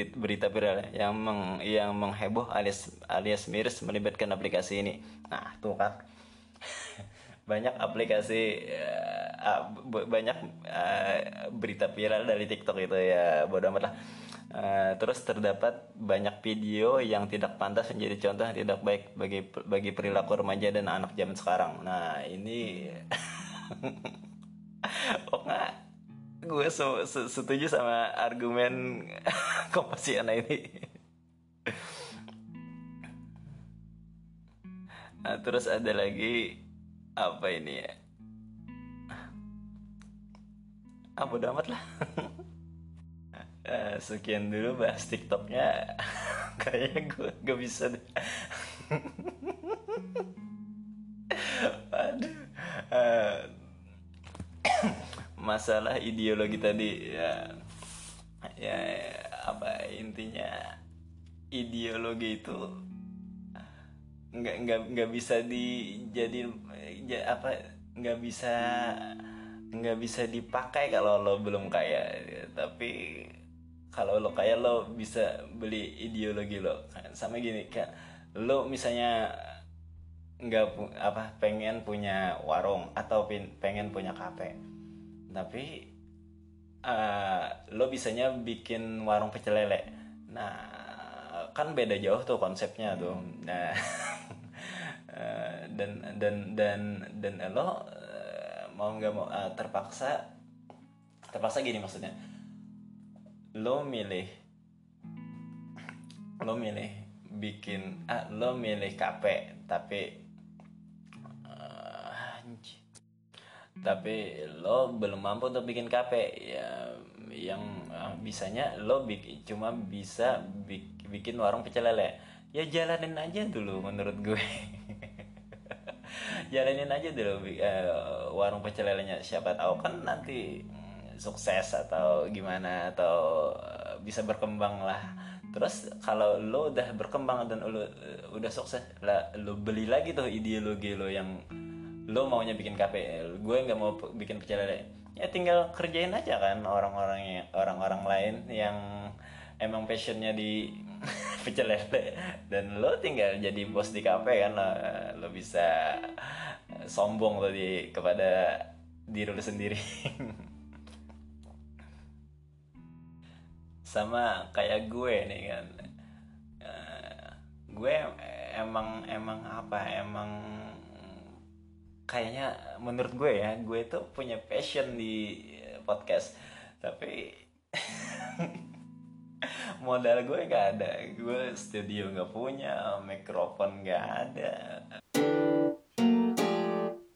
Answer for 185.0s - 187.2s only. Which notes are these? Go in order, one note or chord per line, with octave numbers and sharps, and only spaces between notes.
D3 E3 D4 G4
F#3 A3 A#3
F3 G#3 A3 G4 G#4 D5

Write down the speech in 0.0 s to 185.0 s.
berita viral yang meng, yang mengheboh alias alias miris melibatkan aplikasi ini. Nah, tuh kan. banyak aplikasi uh, banyak uh, berita viral dari TikTok itu ya bodoh amat lah. Uh, terus terdapat banyak video yang tidak pantas menjadi contoh yang tidak baik bagi bagi perilaku remaja dan anak zaman sekarang. Nah ini, oh nggak gue so, so, setuju sama argumen Kompasiana ini. Nah, terus ada lagi apa ini ya? Ah bodo amat lah. Uh, sekian dulu bahas tiktoknya. Kayaknya gue gak bisa deh. Aduh uh, masalah ideologi tadi ya. Ya apa intinya ideologi itu nggak nggak nggak bisa dijadi ya, apa nggak bisa nggak bisa dipakai kalau lo belum kaya tapi kalau lo kaya lo bisa beli ideologi lo. Sama gini kan lo misalnya nggak apa pengen punya warung atau pengen punya kafe tapi uh, lo bisanya bikin warung pecel lele. Nah kan beda jauh tuh konsepnya tuh. Nah uh, dan dan dan dan lo uh, mau nggak mau uh, terpaksa terpaksa gini maksudnya. Lo milih lo milih bikin ah lo milih kafe tapi tapi lo belum mampu untuk bikin kafe. Ya yang uh, bisanya lo bikin cuma bisa bik, bikin warung pecel lele. Ya jalanin aja dulu menurut gue. Jalanin aja dulu uh, warung pecel lelenya. Siapa tahu kan nanti mm, sukses atau gimana atau uh, bisa berkembang lah. Terus kalau lo udah berkembang dan lo uh, udah sukses lah lo beli lagi tuh ideologi lo yang lo maunya bikin kafe gue nggak mau bikin pecel lele ya tinggal kerjain aja kan orang-orang orang-orang lain yang emang passionnya di pecel lele dan lo tinggal jadi bos di kafe kan lo, lo bisa sombong lo di kepada diri lo sendiri. Sama kayak gue nih kan. Uh, gue emang emang apa emang kayaknya menurut gue ya gue tuh punya passion di podcast. Tapi modal gue gak ada. Gue studio gak punya mikrofon gak ada